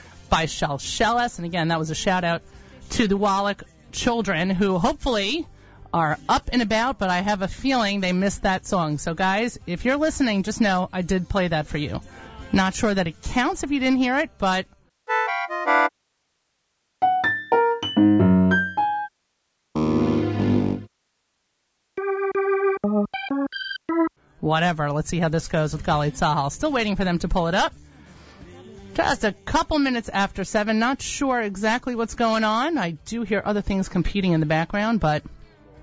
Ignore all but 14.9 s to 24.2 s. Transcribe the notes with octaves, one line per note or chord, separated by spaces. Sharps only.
A4 B4 A5
F5 G5 B5 C#6
F4 D#5
D4 E4 B4 D5 F5 F#5
F#5
A6
A#4
F#7
G#2
F#2
G6
G#5
D#2 G#2 B3 F4
G1
G4
G4
G#3
G5
C#4
G6
E4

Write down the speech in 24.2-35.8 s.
whatever. Let's see how this goes with Galei Tzahal. Still waiting for them to pull it up. Just a couple minutes after seven. Not sure exactly what's going on. I do hear other things competing in the background, but